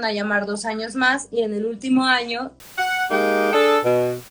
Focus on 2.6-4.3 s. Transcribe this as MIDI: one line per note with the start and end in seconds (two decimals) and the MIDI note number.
2.78 3.05 78
3.11 3.51 56
3.11 3.51 58
3.11 3.51 63
3.11 3.51 67
3.11 3.51 79
3.53 3.79 62
3.53 3.79 68
3.53 3.79 69
3.84 4.14 47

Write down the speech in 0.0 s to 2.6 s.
a llamar dos años más y en el último año